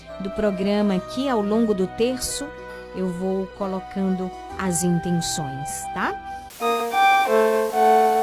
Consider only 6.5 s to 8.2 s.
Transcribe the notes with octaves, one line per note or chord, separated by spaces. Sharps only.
A#3 D#6
G5 D6
A3 C5
A3 F#5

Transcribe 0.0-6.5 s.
do programa aqui, ao longo do terço, eu vou colocando as intenções, tá?